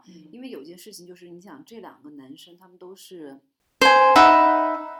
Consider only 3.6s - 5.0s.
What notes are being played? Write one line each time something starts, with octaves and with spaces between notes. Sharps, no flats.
C5 G#5
D#4 E5 F#5 B5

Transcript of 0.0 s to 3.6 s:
嗯因为有件事情就是，你想这两个男生，他们都是